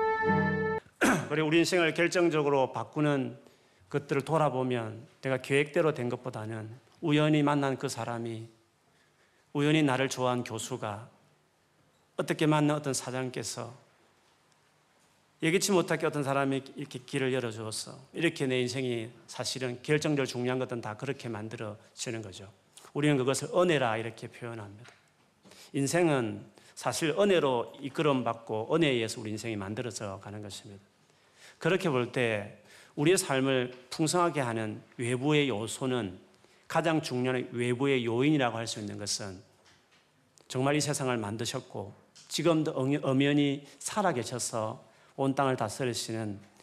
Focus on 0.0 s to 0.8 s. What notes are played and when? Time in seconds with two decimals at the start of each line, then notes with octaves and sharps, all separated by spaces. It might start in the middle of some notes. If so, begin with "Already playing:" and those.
Already playing: A4
0.23 F#2 D#3 G3